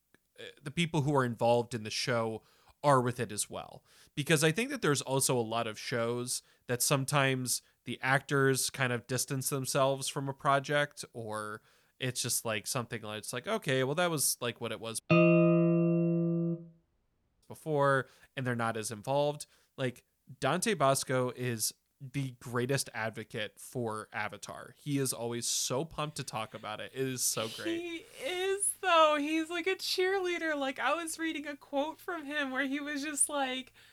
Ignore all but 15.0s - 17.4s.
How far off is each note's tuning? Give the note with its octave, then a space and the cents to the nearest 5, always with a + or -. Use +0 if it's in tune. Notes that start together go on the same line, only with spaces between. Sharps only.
E3 +45 D#5 +0